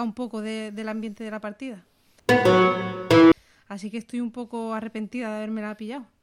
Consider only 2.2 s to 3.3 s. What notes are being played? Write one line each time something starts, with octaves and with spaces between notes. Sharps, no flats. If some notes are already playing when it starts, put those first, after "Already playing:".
B3
F#3
E3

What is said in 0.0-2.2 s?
un poco de- del ambiente de la partida.